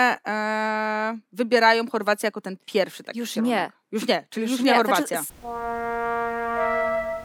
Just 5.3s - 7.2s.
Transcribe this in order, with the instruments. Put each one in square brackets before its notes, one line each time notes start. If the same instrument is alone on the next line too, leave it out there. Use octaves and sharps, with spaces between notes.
[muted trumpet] A#3
[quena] E5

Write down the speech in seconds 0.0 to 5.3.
e, wybierają Chorwację jako ten pierwszy taki Już kierunek. nie. Już nie, czyli już, nie, Znaczy, Chorwacja.